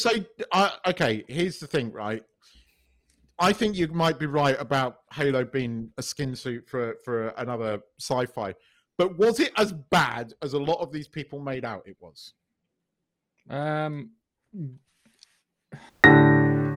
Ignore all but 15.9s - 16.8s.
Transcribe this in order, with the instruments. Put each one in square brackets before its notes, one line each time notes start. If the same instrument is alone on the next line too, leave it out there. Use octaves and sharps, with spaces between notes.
[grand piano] A2 D3 G4 A#6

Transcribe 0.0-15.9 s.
say, uh, okay. Here's the thing, right? I think you might be right about Halo being a skin suit for for another sci-fi, but was it as bad as a lot of these people made out it was? Um,